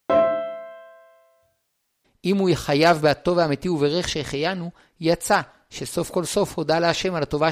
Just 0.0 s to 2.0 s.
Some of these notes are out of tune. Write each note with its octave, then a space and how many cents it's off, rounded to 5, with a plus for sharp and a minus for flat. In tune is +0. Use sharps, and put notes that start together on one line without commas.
C5 +0 E5 +10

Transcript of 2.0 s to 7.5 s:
אם הוא יחייב בהטוב והמיטיב וברך שהחיינו, יצא שסוף כל סוף הודה להשם על הטובה